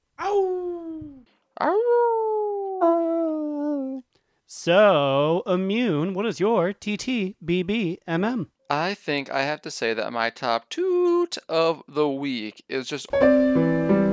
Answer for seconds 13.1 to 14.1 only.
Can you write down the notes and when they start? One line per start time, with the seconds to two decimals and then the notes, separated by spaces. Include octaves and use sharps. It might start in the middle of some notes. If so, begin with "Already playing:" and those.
13.13 C#5
13.21 C4 D5
13.55 E3
13.89 G3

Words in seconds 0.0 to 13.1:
Ow! So, Immune, what is your TTBBMM? I think I have to say that my top toot of the week is just